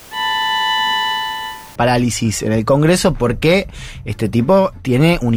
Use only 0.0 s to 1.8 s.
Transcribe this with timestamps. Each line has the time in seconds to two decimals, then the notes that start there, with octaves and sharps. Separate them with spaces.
0.13 A5 B5